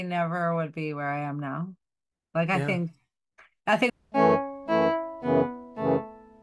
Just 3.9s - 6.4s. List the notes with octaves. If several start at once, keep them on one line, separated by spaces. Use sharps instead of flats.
F#2 E3 A3 C#4
F#2 E3 A3 E4
F#2 C#3 E3 B3
F#2 C#3 E3 A3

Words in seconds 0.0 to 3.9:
never would be where I am now. Like I Yeah. think I think